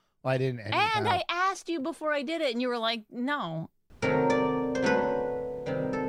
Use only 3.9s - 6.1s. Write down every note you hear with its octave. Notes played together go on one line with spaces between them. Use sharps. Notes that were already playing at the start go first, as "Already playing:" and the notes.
C3 D#3 F#3 A3 A#4
D5
C5
D3 F#3 A3 B4
C3 D#3 G3
A4